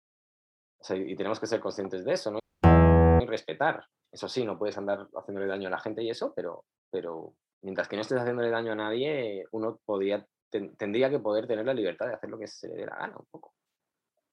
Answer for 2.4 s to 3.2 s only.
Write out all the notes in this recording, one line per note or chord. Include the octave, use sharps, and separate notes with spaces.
E2